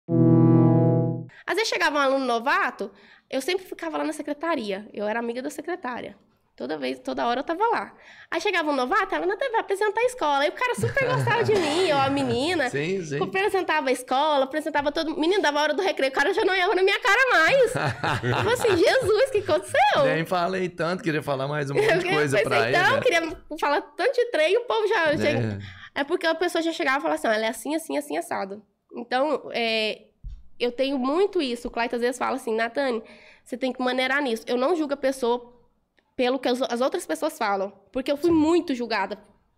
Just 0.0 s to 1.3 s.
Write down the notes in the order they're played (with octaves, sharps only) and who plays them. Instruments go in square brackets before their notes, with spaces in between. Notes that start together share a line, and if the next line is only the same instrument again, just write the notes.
[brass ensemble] B2 D#3 E3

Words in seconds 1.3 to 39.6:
Às vezes chegava um aluno novato, eu sempre ficava lá na secretaria. Eu era amiga da secretária. Toda vez, toda hora eu tava lá. Aí chegava um novato, ela não vai apresentar a escola. Aí o cara super gostava de mim, ou a menina. Sim, sim. Apresentava a escola, apresentava todo Menino, dava a hora do recreio, o cara já não ia na minha cara mais. tipo assim, Jesus, o que aconteceu? Nem falei tanto, queria falar mais um monte Eu de coisa pensei, pra então, ele. eu queria falar tanto de trem e o povo já. já- É. É porque a pessoa já chegava e falava assim: "Ó, ela é assim, assim, assim, assado. Então, é, eu tenho muito isso. O Clayton às vezes fala assim: Natane, você tem que maneirar nisso. Eu não julgo a pessoa pelo que as, as outras pessoas falam. Porque eu fui muito julgada